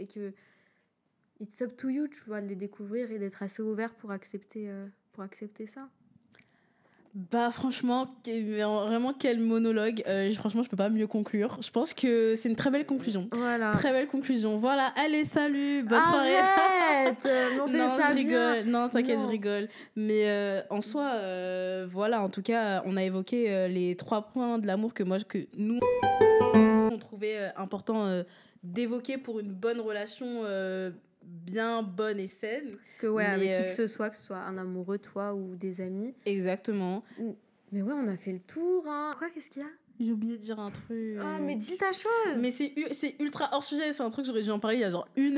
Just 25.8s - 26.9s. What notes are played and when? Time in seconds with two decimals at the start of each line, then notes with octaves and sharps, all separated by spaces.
25.82 B4
26.03 G5
26.21 A4
26.40 B3
26.54 A3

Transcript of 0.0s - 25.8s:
Et que it's up to you, tu vois, de les découvrir et d'être assez ouvert pour accepter, euh, pour accepter ça? Bah franchement, vraiment quel monologue. Euh, franchement, je peux pas mieux conclure. Je pense que c'est une très belle conclusion. Voilà. Très belle conclusion. Voilà. Allez, salut, bonne soirée. Non, je rigole. Non, t'inquiète, je rigole. Mais euh, en soi, euh, voilà. En tout cas, on a évoqué les trois points de l'amour que moi, que nous,